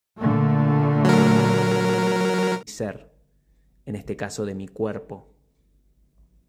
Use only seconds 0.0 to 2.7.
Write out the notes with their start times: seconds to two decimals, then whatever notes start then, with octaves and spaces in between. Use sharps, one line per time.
0.19 A#2 D3 A3
1.05 F#3 A#4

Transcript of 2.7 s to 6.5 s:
ser, en este caso de mi cuerpo,